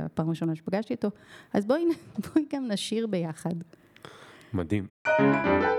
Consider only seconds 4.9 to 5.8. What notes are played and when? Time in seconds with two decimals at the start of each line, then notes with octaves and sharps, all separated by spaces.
5.05 D#5 A#5 F#6 D7
5.18 C#3 G#3
5.32 E4 D7
5.44 F2 G3 D4
5.61 A4 B4 G5